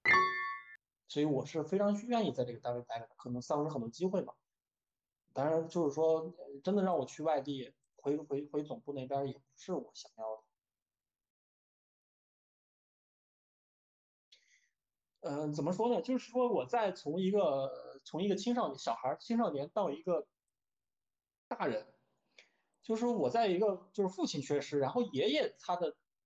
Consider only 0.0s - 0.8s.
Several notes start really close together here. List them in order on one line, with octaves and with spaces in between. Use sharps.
B6 C7 A6 C#6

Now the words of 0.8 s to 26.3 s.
所以我是非常愿意在这个单位待着的，可能丧失很多机会嘛。当然，就是说，真的让我去外地回回回总部那边，也不是我想要的。嗯、怎么说呢？就是说，我在从一个从一个青少年小孩青少年到一个大人。就是说我在一个就是父亲缺失，然后爷爷他的